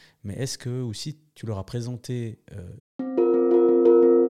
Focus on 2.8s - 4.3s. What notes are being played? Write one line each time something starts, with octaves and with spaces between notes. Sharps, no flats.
C4
F4 A#4
C4
F4 A#4
C4
F4 A#4
C4